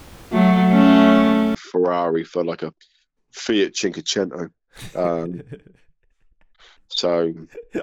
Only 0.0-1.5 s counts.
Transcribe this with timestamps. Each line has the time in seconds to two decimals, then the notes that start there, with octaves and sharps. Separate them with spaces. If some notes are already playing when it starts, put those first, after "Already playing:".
0.32 F#3 A3
0.72 A3 C#4